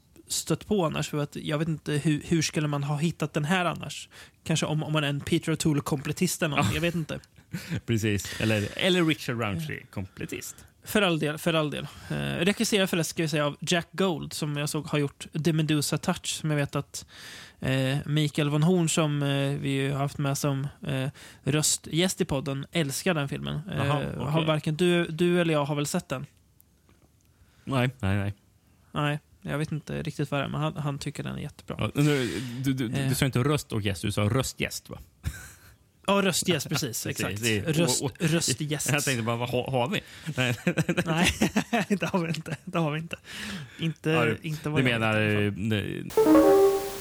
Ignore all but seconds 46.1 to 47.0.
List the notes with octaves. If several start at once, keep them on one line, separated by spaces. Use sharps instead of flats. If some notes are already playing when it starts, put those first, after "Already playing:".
A4
D#4
C#5
G4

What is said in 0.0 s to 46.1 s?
stött på annars. För att jag vet inte hur, hur skulle man ha hittat den här annars? Kanske om, om man är en Peter O'Toole-kompletist eller någonting. Jag vet inte. precis. Eller, eller Richard Roundtree, kompletist. För all del. För all del. Eh, regisserad förresten ska vi säga av Jack Gold som jag såg har gjort The Medusa Touch som jag vet att eh, Mikael von Horn som eh, vi har haft med som eh, röstgäst i podden älskar den filmen. Eh, Jaha, okej. har varken du, du eller jag har väl sett den? Nej, nej, nej. Nej, jag vet inte riktigt vad det är men han, han tycker den är jättebra. Ja, nu, du, du, du, Eh. du sa inte röst och gäst, du sa röstgäst va? Ja, röstgäst, precis. Exakt. Röst, röstgäst. Jag tänkte bara, vad har, vi? Nej. Nej, det har vi inte. Det har vi inte. Inte, Ja, du- inte vad Du jag menar vet